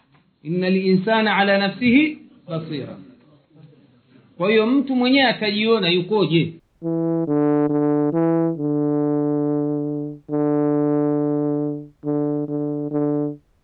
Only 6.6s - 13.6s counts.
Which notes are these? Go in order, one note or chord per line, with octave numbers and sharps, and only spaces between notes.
E3
D3
D3
E3
D3
D3
D3
D3
D3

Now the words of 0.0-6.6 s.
ina linsana ala nafsihi basira. Kwa hiyo mtu mwenyewe atajiona yukoje?